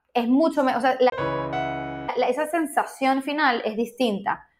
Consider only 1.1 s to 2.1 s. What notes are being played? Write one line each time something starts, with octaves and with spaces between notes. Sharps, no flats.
C5
C#2 C#3 E3 B4 C#5
E5 F#5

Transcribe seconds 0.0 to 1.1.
es mucho, o sea,